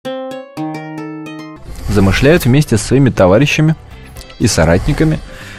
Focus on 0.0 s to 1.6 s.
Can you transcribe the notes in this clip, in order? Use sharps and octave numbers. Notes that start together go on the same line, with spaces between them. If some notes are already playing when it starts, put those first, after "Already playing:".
C4
C#5
D#3
A#4
A4
D#5
C6